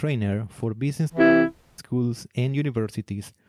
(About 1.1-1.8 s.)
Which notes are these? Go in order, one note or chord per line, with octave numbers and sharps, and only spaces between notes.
C3 E3 E4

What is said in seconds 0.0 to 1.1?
trainer for business